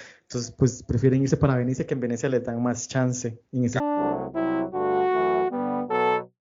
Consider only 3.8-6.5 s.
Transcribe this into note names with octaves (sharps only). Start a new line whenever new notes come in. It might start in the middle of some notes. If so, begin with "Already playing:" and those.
Already playing: D4
C2 C3 F#3 A3
C2 C3 F#3 E4
G2 D3 A3 F#4
F#2 E3 A3
G2 D3 G3 B3
B2 F#3 B3 A4